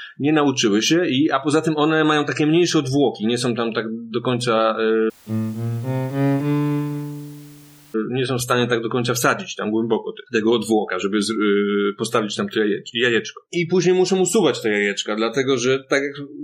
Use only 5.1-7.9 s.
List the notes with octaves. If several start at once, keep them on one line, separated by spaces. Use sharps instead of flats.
A2
A#2
C3
C#3
D3